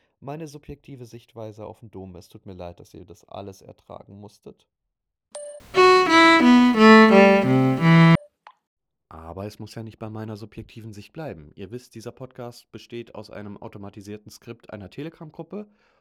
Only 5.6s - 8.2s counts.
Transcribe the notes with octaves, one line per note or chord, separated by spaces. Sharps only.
F#4
E4
B3
A3
G3
C3
E3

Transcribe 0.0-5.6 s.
Meine subjektive Sichtweise auf den Dom, es tut mir leid, dass ihr das alles ertragen musstet.